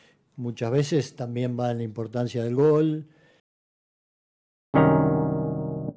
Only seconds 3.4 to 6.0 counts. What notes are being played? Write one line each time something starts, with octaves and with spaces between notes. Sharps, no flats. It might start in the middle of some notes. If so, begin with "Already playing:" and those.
C2 F#2 D#3 C#4 G4 A#5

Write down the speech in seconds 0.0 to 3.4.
Muchas veces también va en la importancia del gol,